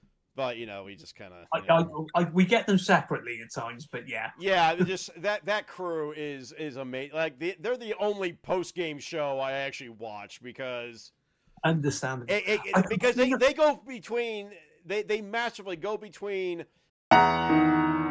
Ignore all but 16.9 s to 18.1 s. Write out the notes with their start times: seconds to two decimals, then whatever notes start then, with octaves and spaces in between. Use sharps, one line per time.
17.11 E2 F#5 A#5
17.49 D#3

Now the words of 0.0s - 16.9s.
but you know we just kind of. We get them separately at times, but yeah. Yeah, just that that crew is is amazing. Like the, they're the only post game show I actually watch because Understandable. it, it, it- because they, they go between they they massively go between